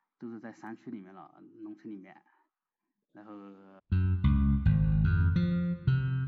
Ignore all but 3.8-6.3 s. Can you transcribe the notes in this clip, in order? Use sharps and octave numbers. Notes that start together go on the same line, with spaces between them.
F#2
C#2
G#1
F2
F3
C3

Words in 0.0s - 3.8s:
都是在山区里面了，农村里面，然后。